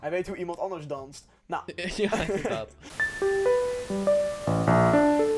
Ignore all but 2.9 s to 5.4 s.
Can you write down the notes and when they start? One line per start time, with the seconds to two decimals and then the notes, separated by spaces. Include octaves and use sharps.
3.00 A6
3.22 G4
3.46 B4
3.90 G3
4.07 D5
4.47 A1
4.67 A#1
4.93 D4
5.19 A4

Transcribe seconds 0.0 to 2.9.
hij weet hoe iemand anders danst. Nou, ja, inderdaad.